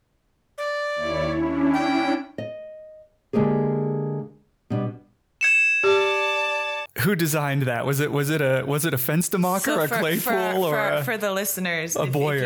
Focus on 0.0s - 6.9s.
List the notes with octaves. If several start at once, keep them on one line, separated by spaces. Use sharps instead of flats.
D5
D#2 E4 C#5
C#4 D4 E4
G5
D#5
D3 G#3 A#3 G4 G#4
B2 G3 D4
G#6 C#7 E7
G4 D5 A5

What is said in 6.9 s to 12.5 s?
Who designed that? Was it was it a was it a fence Fenstermacher, So a for, Claypool, for, or for, a, for the listeners, if, if Boyer.